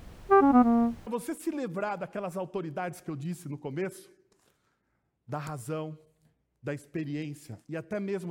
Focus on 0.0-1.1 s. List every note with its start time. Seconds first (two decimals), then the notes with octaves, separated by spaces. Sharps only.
0.31 G4
0.42 C#4
0.52 B3
0.63 A#3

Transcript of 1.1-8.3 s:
você se livrar daquelas autoridades que eu disse no começo, da razão, da experiência e até mesmo